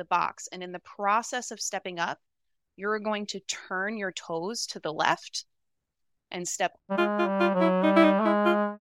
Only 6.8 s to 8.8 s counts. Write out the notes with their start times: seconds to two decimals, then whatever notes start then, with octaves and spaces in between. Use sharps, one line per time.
6.90 G3
6.97 G#3 F4
7.19 F4
7.26 G3
7.40 F4
7.54 F#3
7.61 E4
7.83 G3 D#4
7.96 E4
8.04 D#4
8.20 A3
8.25 G#3 E4
8.46 F4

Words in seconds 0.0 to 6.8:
the box. And in the process of stepping up, you're going to turn your toes to the left and step